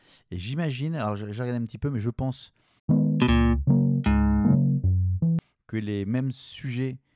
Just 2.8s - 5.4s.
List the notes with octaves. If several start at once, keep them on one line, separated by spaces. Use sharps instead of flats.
D#3 G#3 B3
B2
C#2 A#2
C#3 F#3 A#3
C#2 G#2
C#3 F#3 A#3
F#2
E3